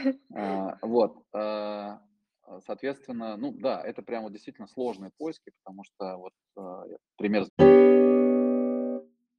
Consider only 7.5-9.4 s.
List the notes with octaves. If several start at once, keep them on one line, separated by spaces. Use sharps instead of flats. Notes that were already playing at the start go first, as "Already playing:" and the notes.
B3 D4 G4 C#5 D#5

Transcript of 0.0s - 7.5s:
А, вот, а, соответственно, ну да, это прямо действительно сложные поиски, потому что вот а, я пример с